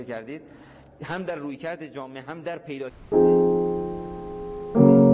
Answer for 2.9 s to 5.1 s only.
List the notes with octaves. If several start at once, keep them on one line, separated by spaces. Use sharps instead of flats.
F3 C4 D#4 G#4
C#3 F#3 A#3